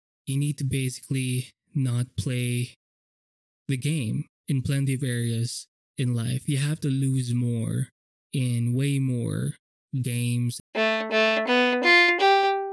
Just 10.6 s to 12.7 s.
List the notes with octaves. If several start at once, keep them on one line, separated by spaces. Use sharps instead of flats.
A3
A3
B3
F4
G4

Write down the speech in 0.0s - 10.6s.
you need to basically not play the game in plenty of areas in life. You have to lose more in way more games